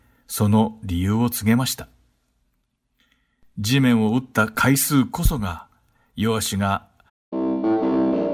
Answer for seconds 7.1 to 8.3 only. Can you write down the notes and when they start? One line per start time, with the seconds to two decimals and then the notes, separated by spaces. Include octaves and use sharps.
7.32 C2
7.63 A2
7.81 C2
8.12 A#1